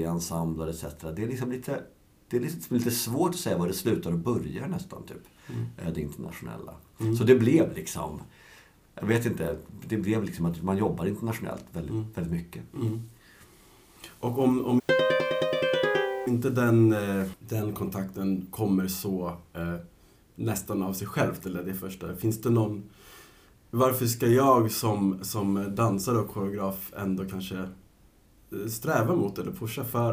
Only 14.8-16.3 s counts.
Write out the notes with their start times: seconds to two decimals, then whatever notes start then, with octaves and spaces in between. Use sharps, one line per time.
14.89 C5
14.99 D#5
15.10 D5
15.20 C5
15.31 D#5
15.42 D#5
15.53 D5
15.62 C5
15.73 B4
15.83 G#4
15.95 G4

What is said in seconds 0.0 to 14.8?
ensembler etc. Det är liksom lite, det är liksom lite svårt att säga var det slutar och börjar nästan, typ. Mm. Eh, det internationella. Mm. Så det blev liksom, jag vet inte, det blev liksom att man jobbar internationellt väldigt, mm. väldigt mycket. Mm. Och om, om